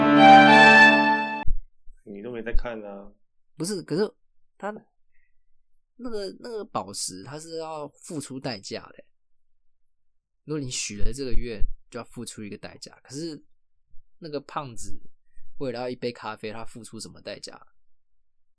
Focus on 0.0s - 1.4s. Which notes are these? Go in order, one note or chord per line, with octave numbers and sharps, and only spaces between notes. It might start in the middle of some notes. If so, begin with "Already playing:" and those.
Already playing: D3 A3 D4
G5
A5